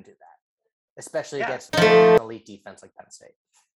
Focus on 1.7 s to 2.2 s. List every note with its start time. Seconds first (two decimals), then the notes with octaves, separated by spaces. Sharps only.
1.73 D#4
1.77 F3
1.82 A3